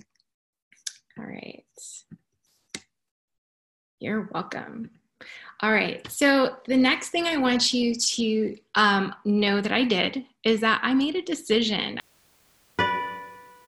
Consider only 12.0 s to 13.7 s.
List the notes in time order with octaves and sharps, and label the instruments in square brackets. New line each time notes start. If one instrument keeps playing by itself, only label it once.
[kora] B4 D5